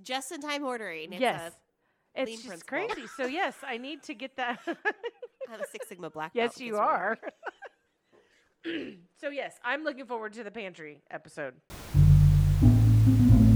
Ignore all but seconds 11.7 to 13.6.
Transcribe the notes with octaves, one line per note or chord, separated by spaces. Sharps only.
F#1 F#2 D3
A1 A2 B3 D4
C4
B3
A1 A2 A3 C4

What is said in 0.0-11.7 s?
Just in time ordering. It's yes. A, It's lean just principle. crazy. So yes, I need to get that. I have a Six Sigma black belt. Yes, in you case we're- so yes, I'm looking forward to the pantry episode.